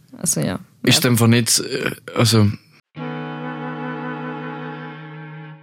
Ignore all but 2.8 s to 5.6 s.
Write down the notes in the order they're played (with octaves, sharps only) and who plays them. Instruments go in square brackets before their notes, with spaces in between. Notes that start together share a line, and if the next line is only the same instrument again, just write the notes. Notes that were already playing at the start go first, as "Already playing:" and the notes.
[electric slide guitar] D#3 [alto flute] B3 [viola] C#4 A4